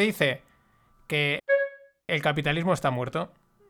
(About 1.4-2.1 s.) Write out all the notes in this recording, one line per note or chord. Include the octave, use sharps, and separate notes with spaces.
C#5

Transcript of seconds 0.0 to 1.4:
dice? Que